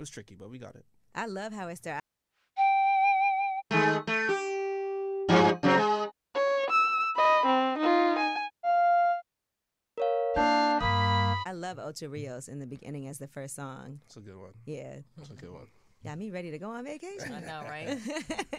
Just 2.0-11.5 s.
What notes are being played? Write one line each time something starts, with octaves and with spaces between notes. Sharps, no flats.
G5
D#3 G#3 A3
A3
G4
G2 F3 G#3
C#3 F#3 C4
G#3
C#5
E6
D#5 B5
C4
D#4 F4
G#5
F5
A#4 C#5 F5
A#3 D4 E4 F5 G6
G2 G3 A#3 B5 D#6 B6